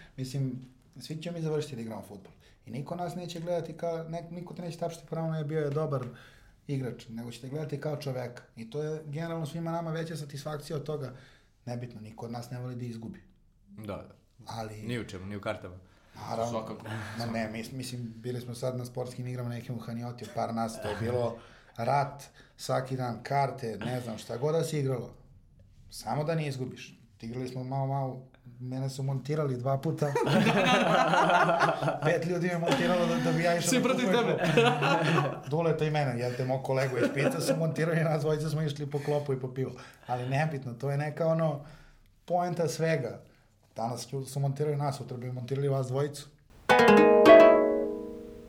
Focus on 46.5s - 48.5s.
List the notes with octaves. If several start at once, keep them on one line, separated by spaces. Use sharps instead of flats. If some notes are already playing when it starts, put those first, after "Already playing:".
B3 B4 D#5 G#5
A#3
G#3
D#4
D#4 F#4 C#5 E5
E4